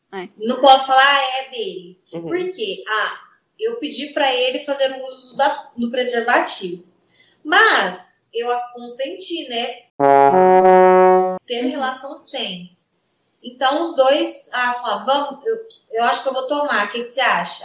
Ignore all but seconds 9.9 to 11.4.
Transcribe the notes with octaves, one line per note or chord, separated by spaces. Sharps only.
C#3
F#3
F#3